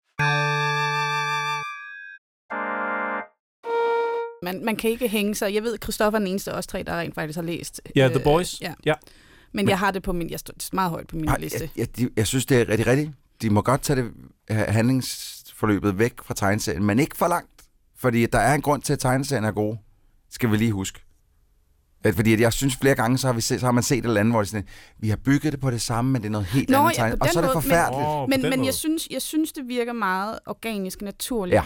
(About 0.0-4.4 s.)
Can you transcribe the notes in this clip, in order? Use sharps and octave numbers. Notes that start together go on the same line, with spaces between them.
D3 A5 D6 G6 G#6 D#7
G#3 A#3 D4 C5 F5
A#4